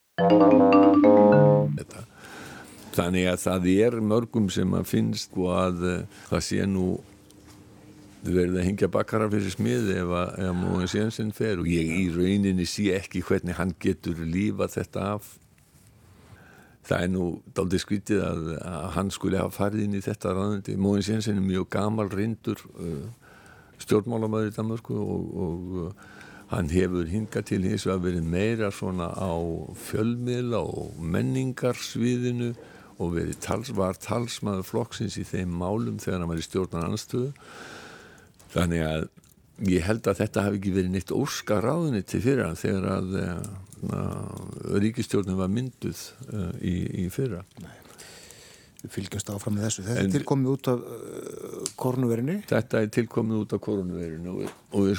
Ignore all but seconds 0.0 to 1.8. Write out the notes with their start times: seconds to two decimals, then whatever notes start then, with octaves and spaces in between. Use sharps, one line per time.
0.18 G2 F3
0.30 G#2 D#4
0.39 G2 D4
0.49 G#2 C4
0.59 G2
0.72 D4
0.83 D#4
0.94 D4
1.03 G#2 A#3
1.17 G#3
1.32 D3